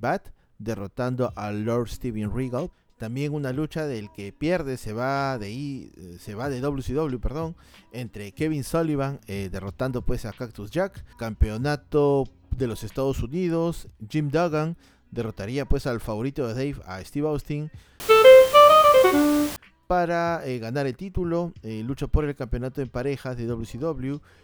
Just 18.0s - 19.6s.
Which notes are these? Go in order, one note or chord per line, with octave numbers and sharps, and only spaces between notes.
A4
C5
D5
D#5
D5
C5
F#4
D4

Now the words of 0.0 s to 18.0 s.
Bat, derrotando a Lord Steven Regal. También una lucha del que pierde se va de eh, se va de WCW, perdón, entre Kevin Sullivan eh, derrotando pues a Cactus Jack, campeonato de los Estados Unidos, Jim Duggan derrotaría pues al favorito de Dave a Steve Austin